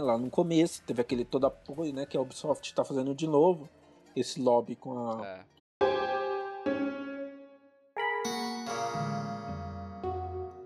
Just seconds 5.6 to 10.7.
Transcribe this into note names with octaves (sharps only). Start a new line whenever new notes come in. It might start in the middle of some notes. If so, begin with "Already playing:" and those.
G4 C5 G#5
C#4
G#4 A#4 B5
A#3 F#4
A#2 C#3
A1 D3 G#3
F2 G3
F2 F#4